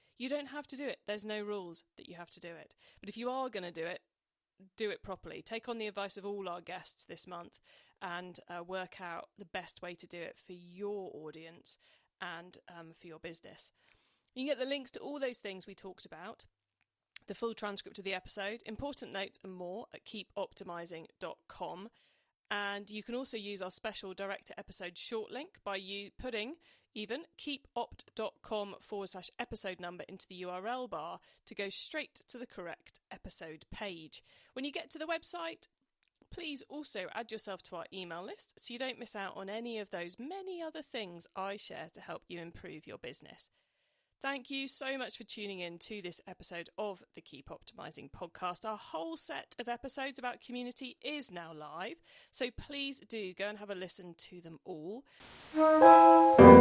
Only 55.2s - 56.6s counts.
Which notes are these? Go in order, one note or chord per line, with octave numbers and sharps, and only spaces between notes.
D#4
E4 C5 G#5
F2 G3 A#3 B3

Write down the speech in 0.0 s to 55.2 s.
You don't have to do it. There's no rules that you have to do it. But if you are going to do it, do it properly. Take on the advice of all our guests this month and uh, work out the best way to do it for your audience and um, for your business. You can get the links to all those things we talked about, the full transcript of the episode, important notes, and more at keepoptimising.com. And you can also use our special director episode short link by you putting even keepopt.com forward slash episode number into the URL bar to go straight to the correct episode page. When you get to the website, please also add yourself to our email list so you don't miss out on any of those many other things I share to help you improve your business. Thank you so much for tuning in to this episode of the Keep Optimizing podcast. Our whole set of episodes about community is now live, so please do go and have a listen to them all.